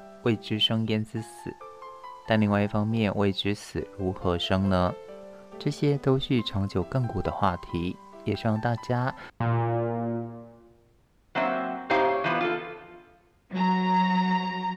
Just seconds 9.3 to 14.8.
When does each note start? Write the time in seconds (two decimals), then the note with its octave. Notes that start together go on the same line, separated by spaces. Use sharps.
9.40 A#2
11.35 F#3 A#3 C4 C5 D5 E5
11.90 A2 C4 D#4 G4 C5 F5
12.08 C#5
12.24 E3 F3 B3
12.41 F4 A4
13.51 F#3 A#5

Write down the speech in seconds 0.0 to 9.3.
“未知生焉知死”，但另外一方面，未知死如何生呢？这些都是长久亘古的话题，也是让大家